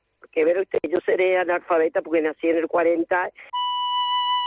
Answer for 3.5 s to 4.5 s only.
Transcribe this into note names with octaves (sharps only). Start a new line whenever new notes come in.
B5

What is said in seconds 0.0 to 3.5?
porque ver usted, yo seré analfabeta porque nací en el 40